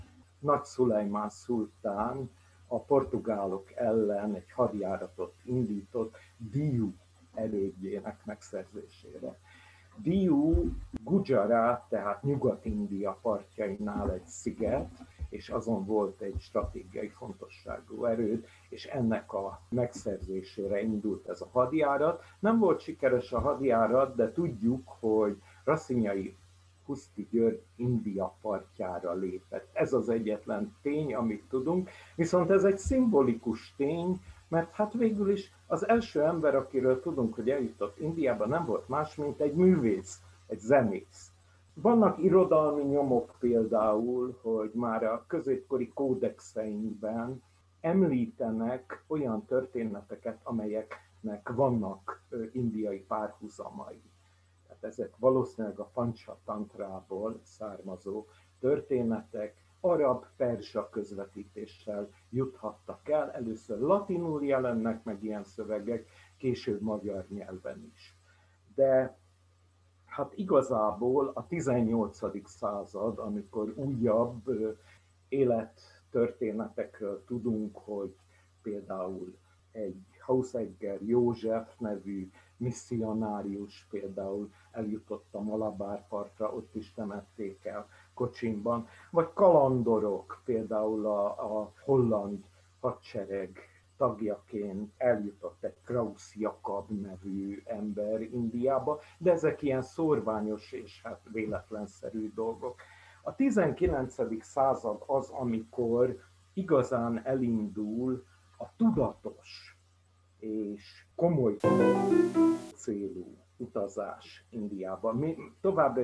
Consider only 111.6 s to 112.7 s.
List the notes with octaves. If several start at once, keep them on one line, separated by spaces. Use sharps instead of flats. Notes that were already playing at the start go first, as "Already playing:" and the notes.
B2 G3 C5
B4
G4
F4
E4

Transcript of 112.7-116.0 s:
célú utazás Indiába. Továbbra